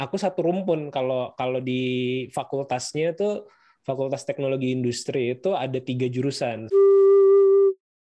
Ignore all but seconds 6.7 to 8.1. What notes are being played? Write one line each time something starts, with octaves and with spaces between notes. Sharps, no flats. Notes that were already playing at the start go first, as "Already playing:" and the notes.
G4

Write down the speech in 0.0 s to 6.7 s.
Aku satu rumpun kalau kalau di fakultasnya tuh Fakultas Teknologi Industri itu ada tiga jurusan,